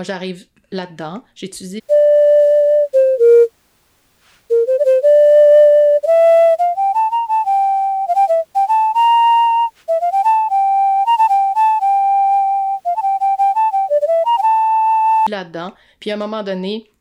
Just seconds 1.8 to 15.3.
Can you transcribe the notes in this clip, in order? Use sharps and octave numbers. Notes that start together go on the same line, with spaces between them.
D5
C5
A#4
A#4
C5
D5
C5
D5
D5
E5
F5
G5
A5
A#5
A5
G5
F5
G5
E5
G5
A5
A#5
E5
F5
G5
A5
G5
A#5
A5
G5
A5
G5
F5
A5
G5
G5
G5
A5
G5
D5
D5
E5
A#5
G5
A5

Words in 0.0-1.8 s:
j'arrive là-dedans, j'étudie